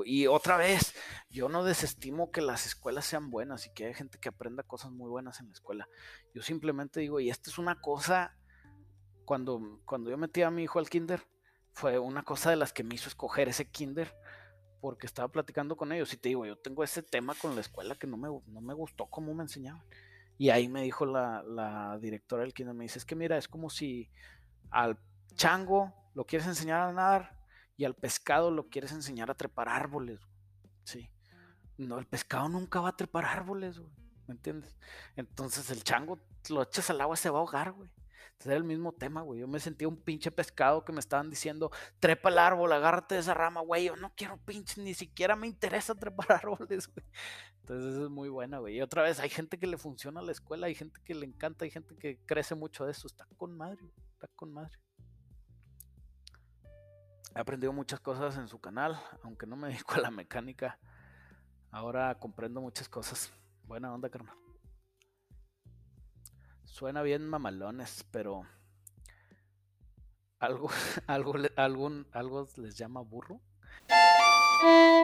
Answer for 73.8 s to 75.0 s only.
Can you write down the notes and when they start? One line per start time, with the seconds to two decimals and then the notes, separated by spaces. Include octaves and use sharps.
73.90 F5 A5
74.22 D6
74.61 E4